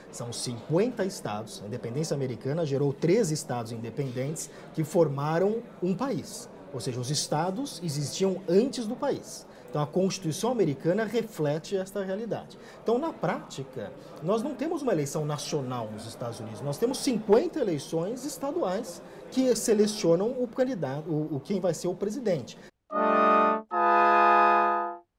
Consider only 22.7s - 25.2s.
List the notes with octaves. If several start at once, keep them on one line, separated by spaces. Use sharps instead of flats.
G3 A3 D4 F4 D#5 D#6
G#3 F4 B4 G#5 A5 D#6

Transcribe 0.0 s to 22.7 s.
São 50 estados. A independência americana gerou três estados independentes que formaram um país. Ou seja, os estados existiam antes do país. Então a Constituição americana reflete esta realidade. Então, na prática, nós não temos uma eleição nacional nos Estados Unidos, nós temos 50 eleições estaduais que selecionam o candidato, o quem vai ser o presidente.